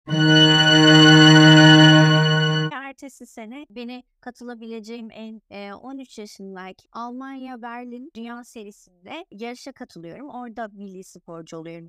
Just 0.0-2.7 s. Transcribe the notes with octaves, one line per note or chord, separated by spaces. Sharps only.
D#3 F#6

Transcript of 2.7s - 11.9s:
ertesi sene beni katılabileceğim en, eee, 13 yaşındayken Almanya Berlin Dünya Serisi'nde yarışa katılıyorum. Orada millî sporcu oluyorum.